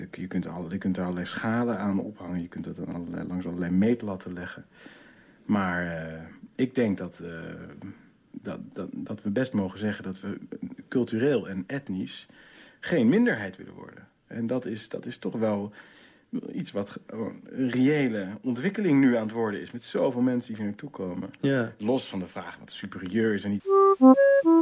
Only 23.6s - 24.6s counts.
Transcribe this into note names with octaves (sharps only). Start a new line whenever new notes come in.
G4
C4
C#5
E4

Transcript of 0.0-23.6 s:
Je kunt, alle, je kunt er allerlei schalen aan ophangen. Je kunt dat aan allerlei, langs allerlei meetlatten leggen. Maar uh, ik denk dat, uh, dat, dat, dat we best mogen zeggen dat we cultureel en etnisch geen minderheid willen worden. En dat is, dat is toch wel iets wat een reële ontwikkeling nu aan het worden is. Met zoveel mensen die hier naartoe komen. Ja. Los van de vraag wat superieur is en niet.